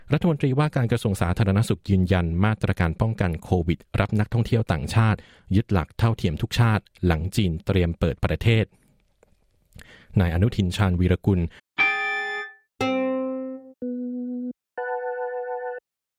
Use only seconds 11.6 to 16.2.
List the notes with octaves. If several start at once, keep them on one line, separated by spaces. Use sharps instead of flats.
G#4 G5 A6
C4
B3
B4 F#5 A5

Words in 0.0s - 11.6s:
รัฐมนตรีว่าการกระทรวงสาธารณสุขยืนยัน มาตรการป้องกันโควิด รับนักท่องเที่ยวต่างชาติยึดหลักเท่าเทียมทุกชาติ หลังจีนเตรียมเปิดประเทศนายอนุทินชาญวีรกุล